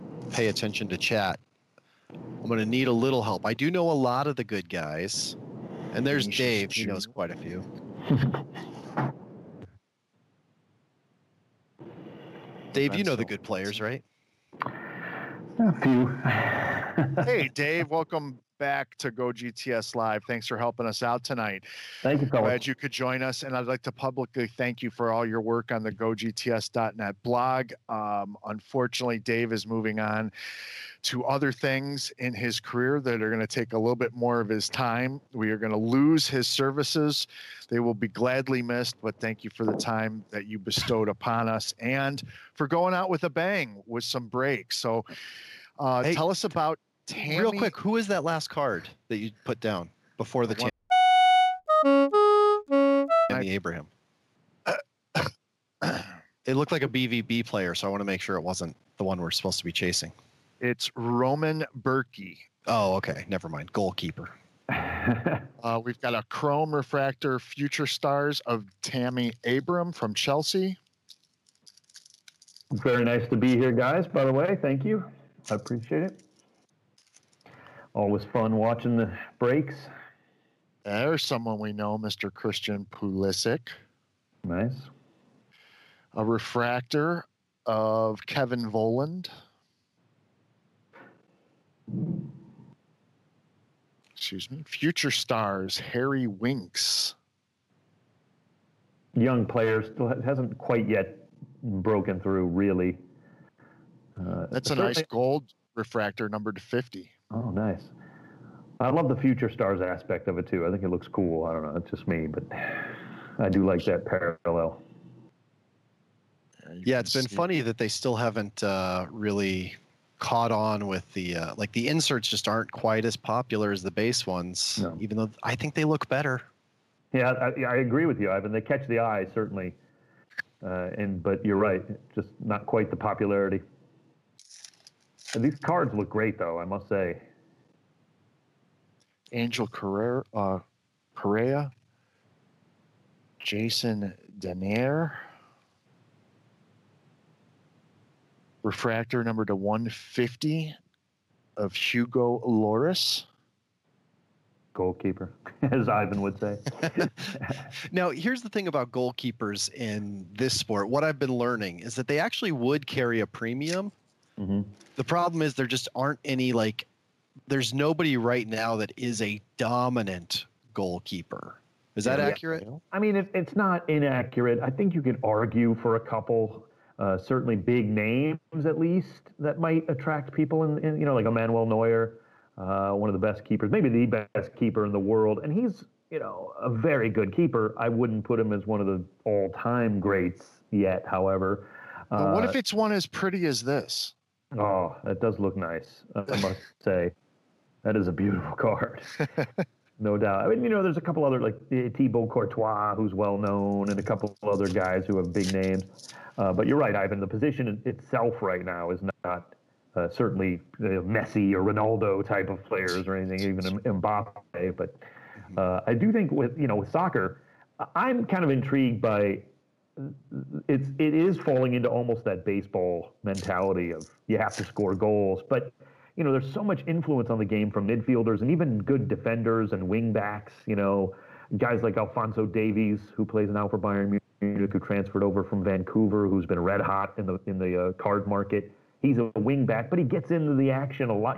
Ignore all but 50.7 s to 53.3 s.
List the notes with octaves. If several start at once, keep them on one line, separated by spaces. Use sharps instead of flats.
F#5
D#5
C#4
G#4
C#4
E5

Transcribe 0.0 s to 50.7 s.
pay attention to chat. I'm going to need a little help. I do know a lot of the good guys, and there's Dave. He knows quite a few. Dave, you know the good players, right? A few. Hey, Dave, welcome back to Go GTS Live. Thanks for helping us out tonight. Thank you, fellas. Glad you could join us. And I'd like to publicly thank you for all your work on the GoGTS.net blog. Um, unfortunately, Dave is moving on to other things in his career that are going to take a little bit more of his time. We are going to lose his services. They will be gladly missed, but thank you for the time that you bestowed upon us and for going out with a bang with some breaks. So uh, Hey, tell us about Tammy. Real quick, who is that last card that you put down before the, The one